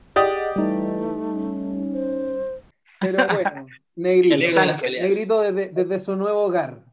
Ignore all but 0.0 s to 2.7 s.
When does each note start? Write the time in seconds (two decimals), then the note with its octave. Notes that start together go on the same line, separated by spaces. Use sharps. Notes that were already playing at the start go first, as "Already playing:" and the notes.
0.16 G4 G#4 D5 D#5 F#5 D#6
0.56 E3 G3 A3 D#4
1.34 C#4
1.94 C5